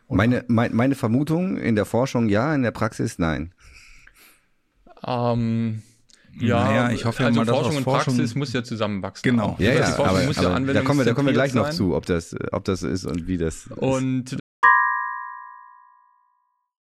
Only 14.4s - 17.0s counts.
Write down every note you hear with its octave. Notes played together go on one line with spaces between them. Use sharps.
B5 C6 D6 G#6 A#6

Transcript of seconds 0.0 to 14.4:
Meine, mein, meine Vermutung in der Forschung ja, in der Praxis nein. Ähm, ja, naja, ich hoffe also mal, Forschung und Forschung Praxis muss ja zusammenwachsen. Genau. Auch. Ja, ja, aber, aber ja da kommen wir, da kommen wir gleich sein. noch zu, ob das, ob das ist und wie das. Und ist.